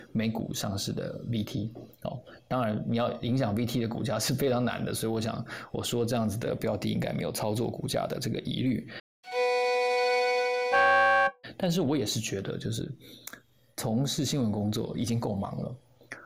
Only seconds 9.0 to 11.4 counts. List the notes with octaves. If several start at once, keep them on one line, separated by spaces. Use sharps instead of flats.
B4 F#5
C#5 G5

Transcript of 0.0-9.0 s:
美股上市的 VT。哦，当然你要影响 VT 的股价是非常难的，所以我想我说这样子的标的应该没有操作股价的这个疑虑。